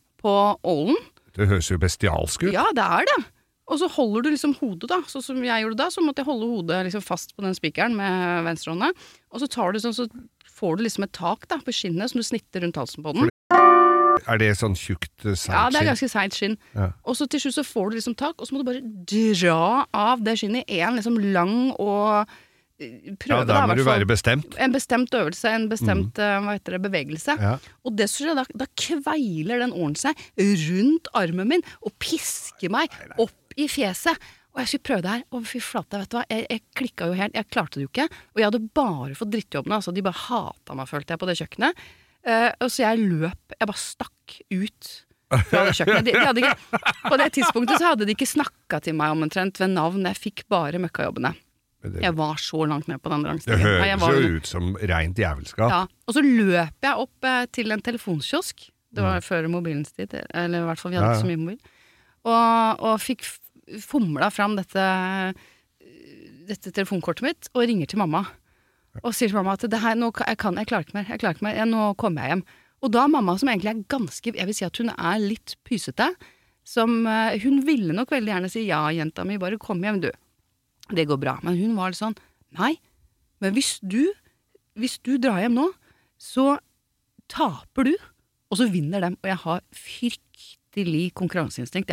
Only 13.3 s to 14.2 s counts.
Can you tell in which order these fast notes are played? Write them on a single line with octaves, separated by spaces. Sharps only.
F4 F#4 D5